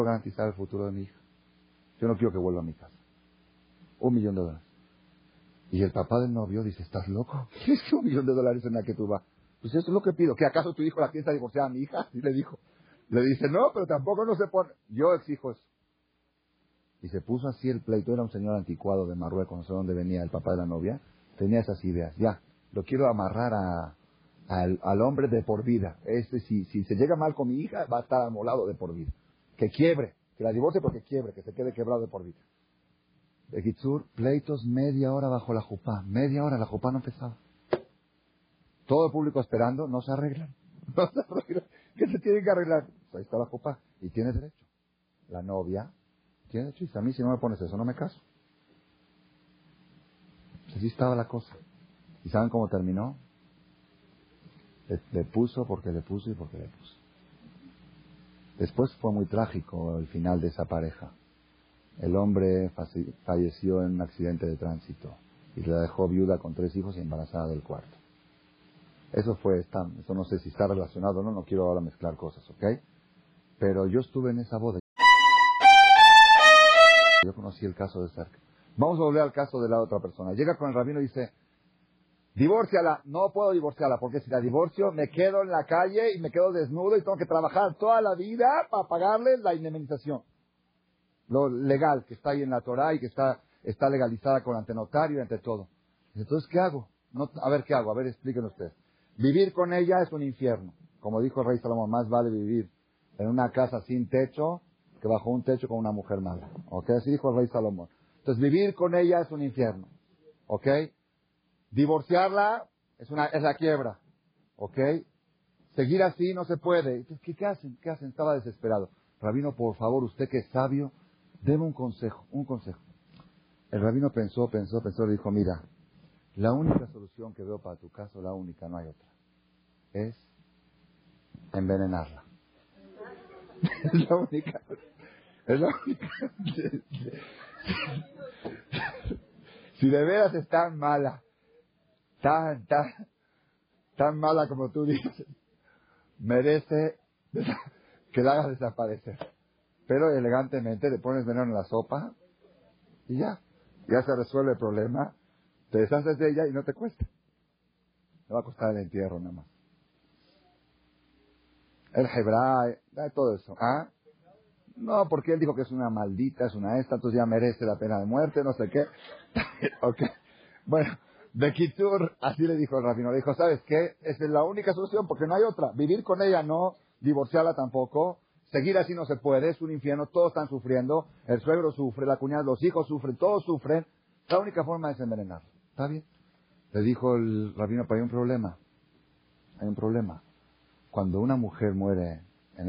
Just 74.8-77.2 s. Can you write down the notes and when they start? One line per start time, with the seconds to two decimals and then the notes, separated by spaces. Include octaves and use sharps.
74.99 B5
75.62 G5
75.97 A5
76.38 D#5
76.76 E5